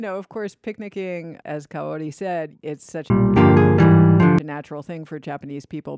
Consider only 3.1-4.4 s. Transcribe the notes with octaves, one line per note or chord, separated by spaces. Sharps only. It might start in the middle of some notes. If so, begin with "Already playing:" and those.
Already playing: B1 A#2 G3
G2 D3 F3 A#3 G4
G#4
G#2 E3 G3
D3 F3